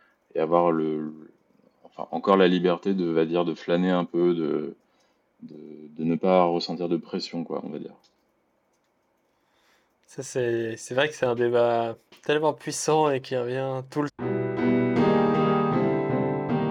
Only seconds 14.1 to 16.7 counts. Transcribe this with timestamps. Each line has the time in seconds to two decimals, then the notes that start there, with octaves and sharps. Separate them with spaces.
14.19 B2 G3 B3 E4
14.57 B2 G3 B3 E4
14.96 D#3 G3 A#3 D#4 G#4
15.34 D#3 G3 A#3 D#4 G#4
15.71 D3 G3 C4 E4
16.09 D3 G3 C4 E4
16.49 D#3 G3 A#3